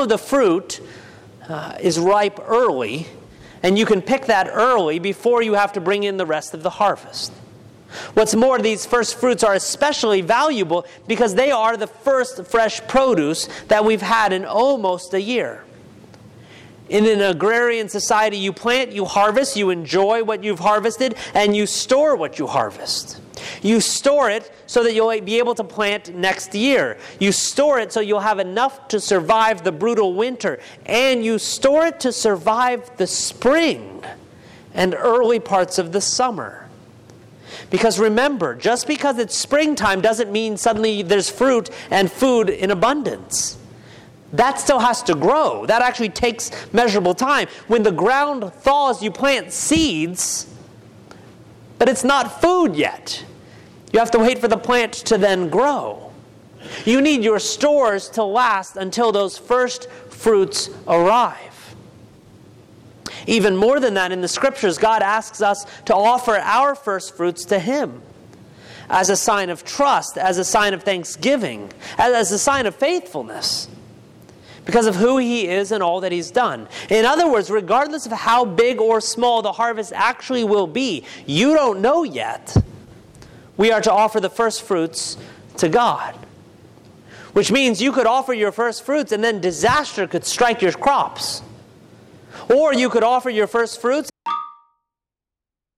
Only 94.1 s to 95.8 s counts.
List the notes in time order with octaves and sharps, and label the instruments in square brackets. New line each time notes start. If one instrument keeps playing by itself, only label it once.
[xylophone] A#5 D6 D#6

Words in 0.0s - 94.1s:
of the fruit uh, is ripe early, and you can pick that early before you have to bring in the rest of the harvest. What's more, these first fruits are especially valuable because they are the first fresh produce that we've had in almost a year. In an agrarian society, you plant, you harvest, you enjoy what you've harvested, and you store what you harvest. You store it so that you'll be able to plant next year. You store it so you'll have enough to survive the brutal winter. And you store it to survive the spring and early parts of the summer. Because remember, just because it's springtime doesn't mean suddenly there's fruit and food in abundance. That still has to grow. That actually takes measurable time. When the ground thaws, you plant seeds, but it's not food yet. You have to wait for the plant to then grow. You need your stores to last until those first fruits arrive. Even more than that, in the scriptures, God asks us to offer our first fruits to Him as a sign of trust, as a sign of thanksgiving, as a sign of faithfulness because of who he is and all that he's done. In other words, regardless of how big or small the harvest actually will be, you don't know yet. We are to offer the first fruits to God. Which means you could offer your first fruits and then disaster could strike your crops. Or you could offer your first fruits